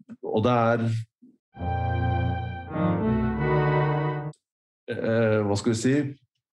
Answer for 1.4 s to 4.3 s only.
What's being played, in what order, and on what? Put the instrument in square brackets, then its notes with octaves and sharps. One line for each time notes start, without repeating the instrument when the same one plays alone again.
[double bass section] F2 A#2 [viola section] G5
[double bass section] F2 G#2 F3 [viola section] D#3 D4
[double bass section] C2 G2 B2 [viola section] A3 F#4
[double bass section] D3 D#3 [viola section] D#4 F#4 B5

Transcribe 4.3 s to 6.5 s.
eh, Hva skal vi si